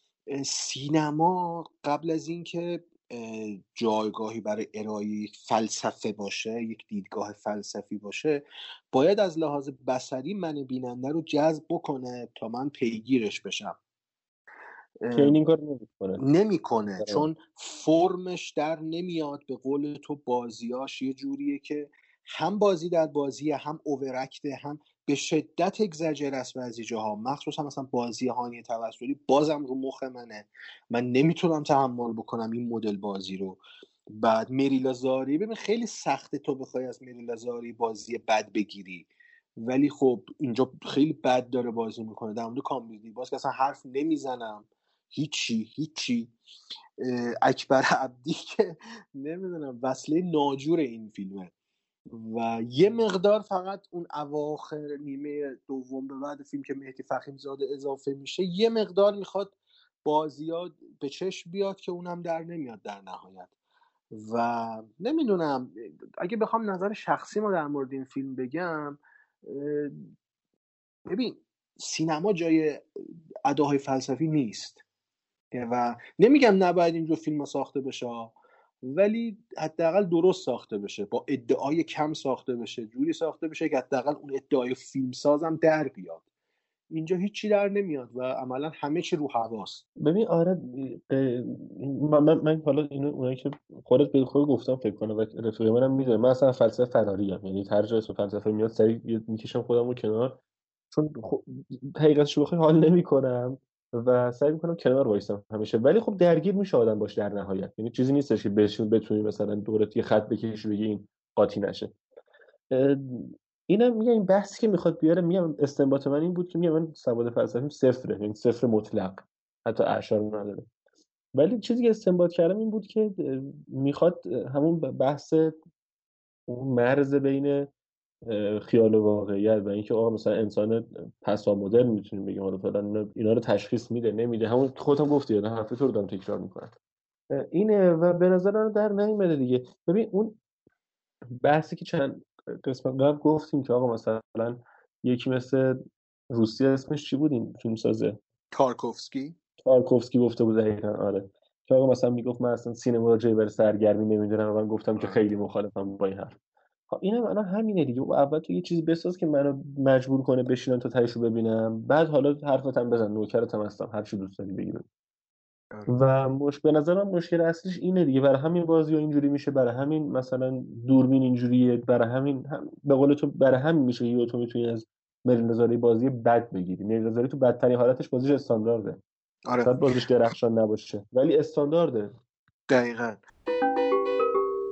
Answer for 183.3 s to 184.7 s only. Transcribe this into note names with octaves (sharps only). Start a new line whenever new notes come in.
E4 B4
C#4
E4 B4
G4
B4
A#4
G4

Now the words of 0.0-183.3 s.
سینما قبل از اینکه جایگاهی برای ارائه یک فلسفه باشه یک دیدگاه فلسفی باشه باید از لحاظ بسری من بیننده رو جذب بکنه تا من پیگیرش بشم. که این کار نمی‌کنه. نمی‌کنه چون فرمش در نمیاد به قول تو بازیاش یه جوریه که هم بازی در بازی هم اوورکته هم به شدت اگزاجر است بعضی جاها. مخصوصا مثلا بازی هانی توسلی بازم رو مخ منه. من نمی‌تونم تحمل بکنم این مدل بازی رو. بعد مریلا زاری ببین خیلی سخته تو بخوای از مریلا زاری بازی بد بگیری. ولی خب اینجا خیلی بد داره بازی می‌کنه. در مورد کامیدی باز که اصلا حرف نمی‌زنم. هیچی هیچی. اکبر عبدی که نمی‌دونم وصله ناجور این فیلمه. و یه مقدار فقط اون اواخر نیمه دوم به بعد فیلم که مهدی فخیم زاده اضافه میشه یه مقدار می‌خواد بازی به چشم بیاد که اونم در نمیاد در نهایت. و نمی‌دونم اگه بخوام نظر شخصی ما در مورد این فیلم بگم ببین سینما جای اداهای فلسفی نیست. و نمیگم نباید اینجور فیلم ساخته بشه. ولی حداقل درست ساخته بشه. با ادعای کم ساخته بشه جوری ساخته بشه که حداقل اون ادعای فیلم سازم در بیاد. اینجا هیچی در نمیاد و عملا همه چی رو هواست. ببین آره من, من حالا اینو اونایی که خودت به خود گفتم فکر کنم و رفیق منم می‌دونه من اصلا فلسفه فراری ام یعنی هر جا اسم فلسفه میاد سریع می‌کشم خودم رو کنار. چون حقیقتش بخوای حال نمی‌کنم. و سعی می‌کنم کنار وایسم همیشه. ولی خب درگیر میشه آدم باش در نهایت. یعنی چیزی نیستش که بهشون بتونی مثلا دورت یه خط بکشی بگی این قاطی نشه. اینم میگه این بحثی که می‌خواد بیاره میگم استنباط من این بود که میگم من سواد فلسفیم صفره یعنی صفر مطلق. حتی اعشار نداره. ولی چیزی که استنباط کردم این بود که می‌خواد همون بحث اون مرز بین خیال و واقعیت و اینکه آقا مثلا انسان پسا مدرن می‌تونیم بگیم حالا فعلا اینا رو تشخیص میده نمیده. همون خودم گفتی یادم حرف تو رو دارم تکرار می‌کنم. اینه و به نظر من در نمیده دیگه. ببین اون بحثی که چند قسمت قبل گفتیم که آقا مثلا یکی مثل روسیه اسمش چی بود این فیلم سازه کارکوفسکی کارکوفسکی گفته بود دقیقا آره. که آقا مثلا می‌گفت من اصلا سینما رو جای بر سرگرمی نمی‌دونم و من گفتم که خیلی مخالفم با این حرف. خب اینم الان همینه دیگه. و اول تو یه چیزی بساز که منو مجبور کنه بشینم تا تهش ببینم. بعد حالا حرفتم بزن. نوکرتم هستم. هر چی دوست داری بگی آره. و مش به نظرم مشکل اصلیش اینه دیگه. برای همین بازی ها اینجوری میشه. برای همین مثلا دوربین اینجوریه. برای همین هم... به قول تو برای همین میشه یه تو می‌تونی از مریل بازی بد بگیری. مریل تو بدترین حالتش بازیش استاندارده. آره. بازیش درخشان نباشه. ولی استاندارده. دقیقا.